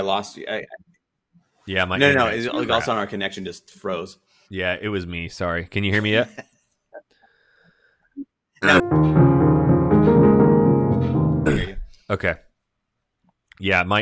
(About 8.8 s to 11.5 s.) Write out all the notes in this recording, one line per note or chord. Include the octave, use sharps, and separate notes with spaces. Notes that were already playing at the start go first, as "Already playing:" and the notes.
Already playing: F4
D#2
C#3 F3
D#2
C#3 F3
D#2 G#3
A#3
C#3 F3
G#3
D#2 A#3
C#3 F3
F1
D#2 D#3